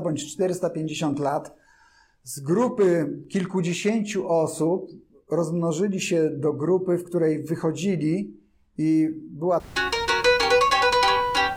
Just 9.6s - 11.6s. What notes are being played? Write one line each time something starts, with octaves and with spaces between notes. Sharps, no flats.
C#4 F#4
A#4
C#4 F#4 A#4
B4
C#4 G4 A#4
B4
C#5
C#4 G4 C#5
B4
B4
C#4 G4
C#4 G4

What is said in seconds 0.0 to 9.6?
bądź 450 lat. Z grupy kilkudziesięciu osób rozmnożyli się do grupy, w której wychodzili i była